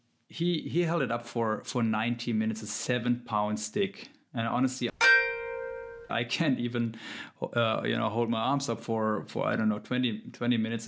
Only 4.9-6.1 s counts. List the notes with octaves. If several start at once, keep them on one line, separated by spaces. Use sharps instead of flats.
A#4 C5 G6